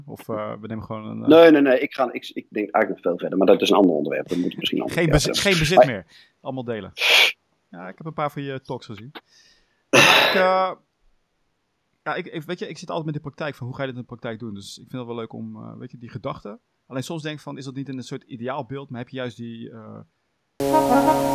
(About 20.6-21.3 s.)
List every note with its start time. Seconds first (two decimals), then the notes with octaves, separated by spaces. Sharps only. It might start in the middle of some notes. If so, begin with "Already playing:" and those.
Already playing: C#3
20.72 D#4
20.89 B3
20.93 C#4
21.06 D#4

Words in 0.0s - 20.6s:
Of uh, we nemen gewoon een... Uh... Nee, nee, nee. Ik, ga, ik, ik denk eigenlijk nog veel verder, maar dat is een ander onderwerp. Dat moet misschien geen, bezit, geen bezit meer. Allemaal delen. Ja, ik heb een paar van je talks gezien. ik, uh, Ja, ik, ik, weet je, ik zit altijd met de praktijk van hoe ga je dit in de praktijk doen. Dus ik vind het wel leuk om, uh, weet je, die gedachten. Alleen soms denk ik van, is dat niet in een soort ideaalbeeld, maar heb je juist die, uh,